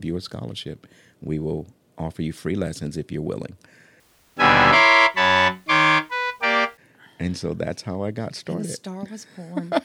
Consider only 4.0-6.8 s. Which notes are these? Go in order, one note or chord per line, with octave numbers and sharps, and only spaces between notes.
D#2 B2 D3 G3 E5 G#5
E4 A#4 C#5 B5 C6 D6
F#2 C#5 A5 B5
D#3 C#5 C6 D6
B4
A#3 G4 D5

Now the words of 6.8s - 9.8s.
And so that's how I got And started. the star was born.